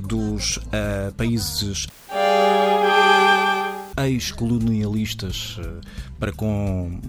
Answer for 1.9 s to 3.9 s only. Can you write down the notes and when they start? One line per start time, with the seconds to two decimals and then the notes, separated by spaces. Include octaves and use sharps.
2.11 G3 G#4 D5 F5 G5
2.84 G5 A5 D6